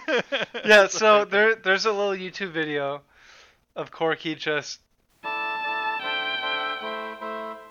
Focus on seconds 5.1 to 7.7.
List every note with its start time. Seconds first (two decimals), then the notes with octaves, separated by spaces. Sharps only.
5.24 E4 A4 D5 A5
5.64 E4 A4 D5
6.02 D4 A4 C5 E5 G5
6.42 D4 A4 C5 E5
6.82 A3 E4 C5 E5
7.21 A3 E4 C5 E5